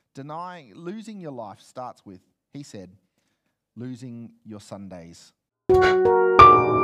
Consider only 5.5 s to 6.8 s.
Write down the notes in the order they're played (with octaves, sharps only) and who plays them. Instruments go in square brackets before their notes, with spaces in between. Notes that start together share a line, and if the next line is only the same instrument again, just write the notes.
[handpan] F#4
A#4
[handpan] F#4 [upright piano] D6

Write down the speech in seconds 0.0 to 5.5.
denying, losing your life starts with, he said, losing your Sundays